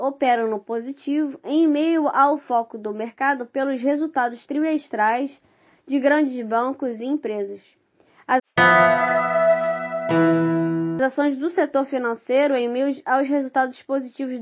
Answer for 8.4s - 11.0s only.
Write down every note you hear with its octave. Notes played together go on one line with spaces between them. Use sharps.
F3 B3 E5
E3 E4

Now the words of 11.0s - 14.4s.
ações do setor financeiro em meio aos resultados positivos